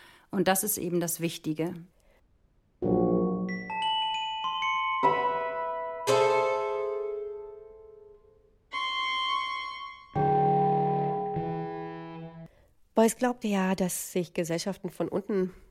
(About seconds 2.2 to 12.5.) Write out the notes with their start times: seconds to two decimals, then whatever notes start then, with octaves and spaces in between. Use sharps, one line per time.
2.82 A#1 F#3 F#4
3.49 B6
3.70 A5
3.82 F#7
4.02 D#7
4.14 D#7
4.44 C6
4.62 C#7
5.03 B4 E5 B5
6.07 G#4 A4 C5 E5
8.72 C6 C#6
10.16 D3 F#3 G#4 G5
11.36 E3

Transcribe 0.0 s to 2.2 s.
Und das ist eben das Wichtige.